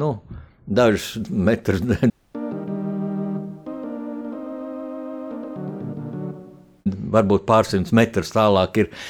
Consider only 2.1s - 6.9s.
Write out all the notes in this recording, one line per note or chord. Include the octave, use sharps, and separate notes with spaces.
A#3 D4
D#3 G3
D#3 G3
C4 D#4
A#3 D4
D4
C4 D#4
A#3 D4
C4 D#4
D3 F#3
D#3 G3
A#2 D3
A#2 D3
D3 F#3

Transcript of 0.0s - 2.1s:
Nu, Dažus metrus,